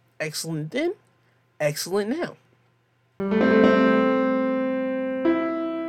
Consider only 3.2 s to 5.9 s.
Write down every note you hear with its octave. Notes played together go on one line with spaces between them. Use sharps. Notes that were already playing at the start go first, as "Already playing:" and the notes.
Already playing: G3
A3
C4
A3
C4
E4